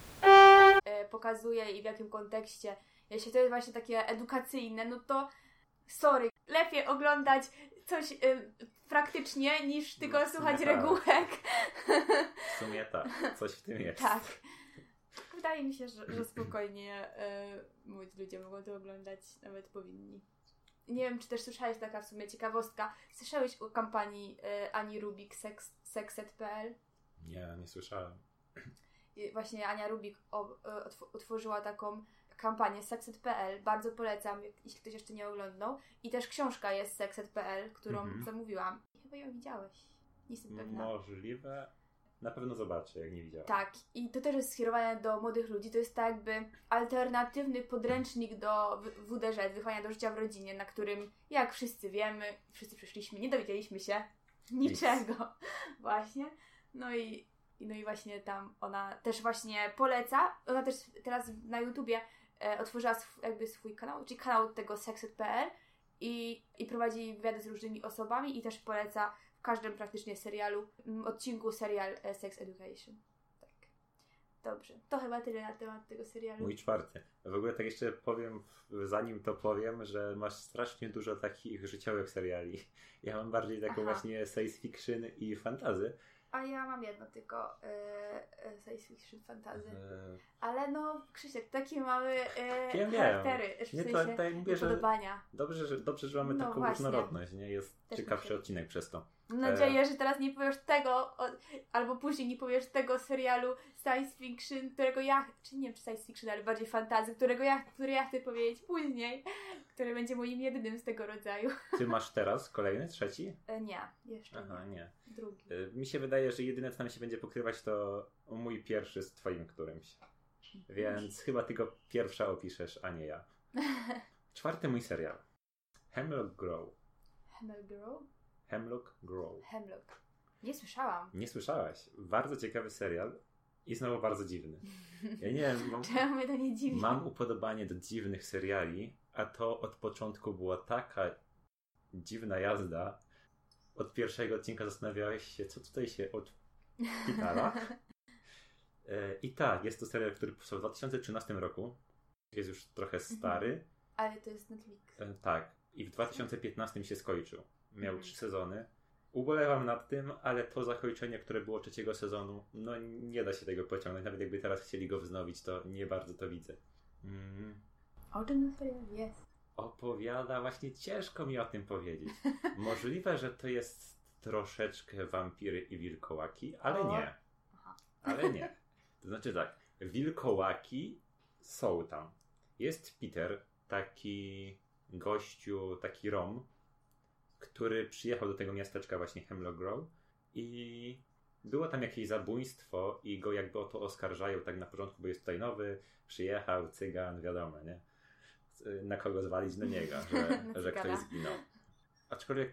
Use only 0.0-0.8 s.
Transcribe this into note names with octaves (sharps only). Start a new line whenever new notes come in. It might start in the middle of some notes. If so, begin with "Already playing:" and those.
G4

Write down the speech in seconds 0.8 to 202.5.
e, pokazuje i w jakim kontekście. Jeśli to jest właśnie takie edukacyjne, no to sorry, lepiej oglądać coś y, praktycznie niż tylko no, słuchać tak. regułek. W sumie tak, coś w tym jest. Tak. Wydaje mi się, że, że spokojnie y, młodzi ludzie mogą to oglądać, nawet powinni. Nie wiem, czy też słyszałeś taka w sumie ciekawostka. Słyszałeś o kampanii y, Ani Rubik sexet.pl? Nie, nie słyszałem. I właśnie Ania Rubik o, y, otworzyła taką kampanię sexet.pl. Bardzo polecam, jeśli ktoś jeszcze nie oglądał. I też książka jest sexet.pl, którą mhm. zamówiłam. I chyba ją widziałeś. Nie jestem pewna. Możliwe. Na pewno zobaczę, jak nie widziałam. Tak, i to też jest skierowane do młodych ludzi. To jest tak jakby alternatywny podręcznik do WDŻ, wychowania do życia w rodzinie, na którym, jak wszyscy wiemy, wszyscy przyszliśmy, nie dowiedzieliśmy się niczego. Nic. Właśnie. No i, no i właśnie tam ona też właśnie poleca. Ona też teraz na YouTubie e, otworzyła sw jakby swój kanał, czyli kanał tego sexet.pl i, i prowadzi wywiady z różnymi osobami i też poleca w każdym praktycznie serialu, odcinku serial e, Sex Education. Tak. Dobrze. To chyba tyle na temat tego serialu. Mój czwarty. W ogóle tak jeszcze powiem, zanim to powiem, że masz strasznie dużo takich życiowych seriali. Ja mam bardziej taką Aha. właśnie science fiction i fantazy. A ja mam jedno tylko yy, science fiction fantazy. Yy. Ale no, Krzysiek, takie mamy yy, charaktery. W nie, to, to mówię, że dobrze, że dobrze, że mamy no taką właśnie. różnorodność, nie? Jest Też ciekawszy odcinek przez to. Mam nadzieję, że teraz nie powiesz tego, albo później nie powiesz tego serialu science fiction, którego ja, czy nie wiem, czy science fiction, ale bardziej fantazy, którego ja, który ja chcę powiedzieć później, który będzie moim jedynym z tego rodzaju. Ty masz teraz kolejny, trzeci? E, nie, jeszcze Aha, nie. nie. Drugi. E, mi się wydaje, że jedyne, co nam się będzie pokrywać, to mój pierwszy z twoim którymś. Więc chyba tylko pierwsza opiszesz, a nie ja. Czwarty mój serial. Hemlock Grove. Hemlock Grove? Hemlock Grove. Hemlock. Nie słyszałam. Nie słyszałaś. Bardzo ciekawy serial i znowu bardzo dziwny. Ja nie wiem. Mam, Czemu to nie dziwi? Mam upodobanie do dziwnych seriali, a to od początku była taka dziwna jazda. Od pierwszego odcinka zastanawiałeś się, co tutaj się. E, I tak, jest to serial, który powstał w 2013 roku. Jest już trochę mhm. stary. Ale to jest Netflix. E, tak. I w 2015 się skończył. Miał trzy sezony. Ubolewam nad tym, ale to zakończenie, które było trzeciego sezonu, no nie da się tego pociągnąć. Nawet jakby teraz chcieli go wznowić, to nie bardzo to widzę. Mm. O czym ten serial jest? Opowiada, właśnie ciężko mi o tym powiedzieć. Możliwe, że to jest troszeczkę wampiry i wilkołaki, ale o. nie. Aha. Ale nie. To znaczy tak, wilkołaki są tam. Jest Peter, taki gościu, taki rom, który przyjechał do tego miasteczka właśnie Hemlock Grove i było tam jakieś zabójstwo i go jakby o to oskarżają tak na początku, bo jest tutaj nowy, przyjechał, cygan, wiadomo, nie? Na kogo zwalić? Na niego, że, że ktoś zginął. Aczkolwiek